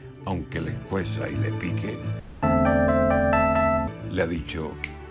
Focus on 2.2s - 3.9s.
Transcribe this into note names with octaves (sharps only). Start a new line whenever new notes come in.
E2 D3 A3 C4 E5 A5
D5 G5
C5 E5
D5 G5
E5 A5
E5 A5